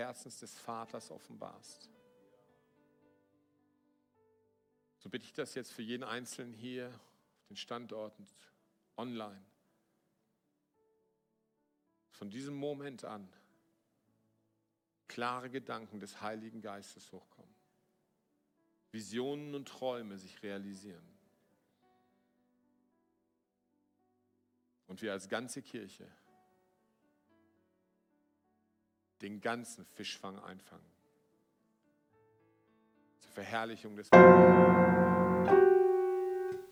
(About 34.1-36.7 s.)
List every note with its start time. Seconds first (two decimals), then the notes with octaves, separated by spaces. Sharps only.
34.12 F#1 B2 F3 C5 F5 C6
35.48 F#4 G4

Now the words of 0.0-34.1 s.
Herzens des Vaters offenbarst. So bitte ich das jetzt für jeden Einzelnen hier auf den Standorten online. Von diesem Moment an klare Gedanken des Heiligen Geistes hochkommen. Visionen und Träume sich realisieren. Und wir als ganze Kirche den ganzen Fischfang einfangen. Zur Verherrlichung des